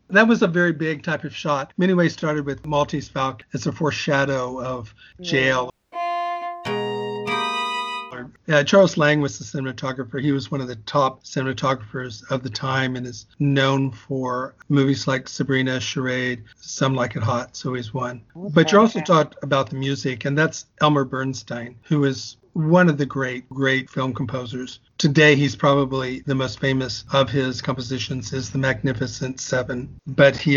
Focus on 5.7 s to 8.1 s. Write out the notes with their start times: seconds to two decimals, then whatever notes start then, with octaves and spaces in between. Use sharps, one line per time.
5.93 F4
6.65 B2 G#3 A#5
7.27 A#3 G4 B5 D#6